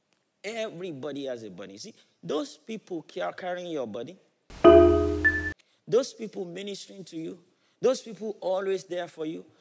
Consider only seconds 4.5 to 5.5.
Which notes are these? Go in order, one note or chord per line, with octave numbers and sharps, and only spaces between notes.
E2 F4 G#4
A6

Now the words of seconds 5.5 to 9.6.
those people ministering to you, those people always there for you,